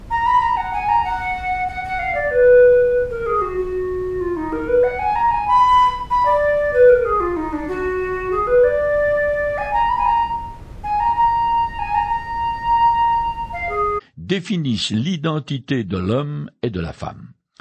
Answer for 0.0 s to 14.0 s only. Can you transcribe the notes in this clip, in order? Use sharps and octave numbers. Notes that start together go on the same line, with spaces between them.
A#5
B5
A#5
F#5
G#5
A#5
F#5
F#5
F#5
F5
D5
B4
A#4
G#4
F#4
F#4
F4
D#4
A#4
B4
F#5
G#5
A#5
G#5
B5
B5
D5
B4
A#4
G#4
F4
D#4
D4
F#4
G#4
B4
D5
G#5
A#5
B5
G#5
A#5
G#5
A#5
A#5
G#5
A#5
A#5
F5
G#4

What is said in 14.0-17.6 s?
définissent l'identité de l'homme et de la femme,